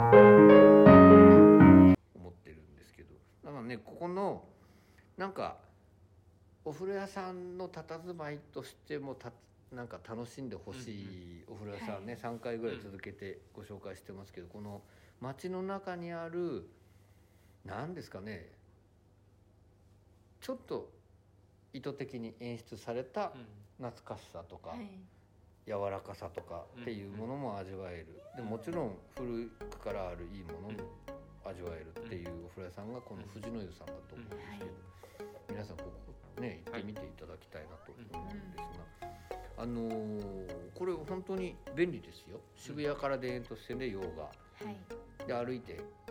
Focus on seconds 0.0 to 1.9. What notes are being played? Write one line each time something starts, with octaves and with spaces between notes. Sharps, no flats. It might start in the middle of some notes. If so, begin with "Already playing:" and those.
Already playing: A#2
G#3 C5
D#3
C#5
G#3
F#2 D#5
G#3
D#3
F#2